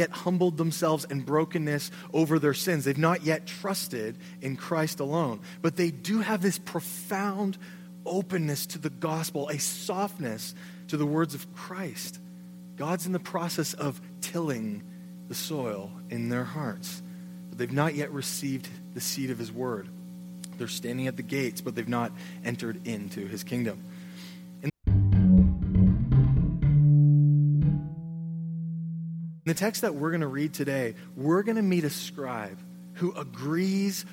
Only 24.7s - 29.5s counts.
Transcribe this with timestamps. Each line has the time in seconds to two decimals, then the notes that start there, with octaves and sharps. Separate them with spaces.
24.87 G2
25.12 F#2
25.37 E2
25.62 F#2
25.75 G2
25.87 A2
26.00 B2
26.12 C3
26.24 C3
26.37 E3
26.62 D3
27.62 E3